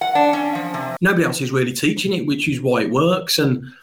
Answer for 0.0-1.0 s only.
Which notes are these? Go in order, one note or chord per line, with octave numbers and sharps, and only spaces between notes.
F#5
D4
C#4
F3
C3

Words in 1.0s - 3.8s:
Nobody else is really teaching it, which is why it works. And